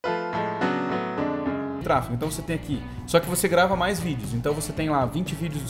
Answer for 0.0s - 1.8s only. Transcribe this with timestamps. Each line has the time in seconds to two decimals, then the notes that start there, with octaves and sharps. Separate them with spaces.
0.04 F3 A3 F4 B4
0.33 A2 F3 G#3
0.61 C#3 F#3 B3 D4 F#4
0.89 A2 F#3 B3
1.17 F2 D3 G#3 D4
1.46 F#2 C#3 G#3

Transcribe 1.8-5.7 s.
tráfego. Então você tem aqui. Só que você grava mais vídeos. Então você tem lá 20 vídeos dos